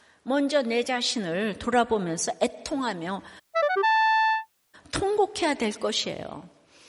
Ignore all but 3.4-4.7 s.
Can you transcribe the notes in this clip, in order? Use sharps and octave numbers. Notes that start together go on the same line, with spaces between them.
E5
D5
F#5
G4
A5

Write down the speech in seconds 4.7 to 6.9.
통곡해야 될 것이에요.